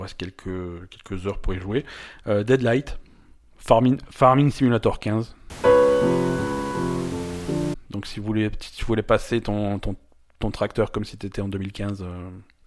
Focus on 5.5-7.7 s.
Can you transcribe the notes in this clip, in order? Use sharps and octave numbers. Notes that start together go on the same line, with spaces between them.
C#2 B4 C#5
C3 F3
C#2
C3 F3
F2
D3 F3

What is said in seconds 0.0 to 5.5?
reste quelques quelques heures pour y jouer. Deadlight, Farming, Farming Simulator 15.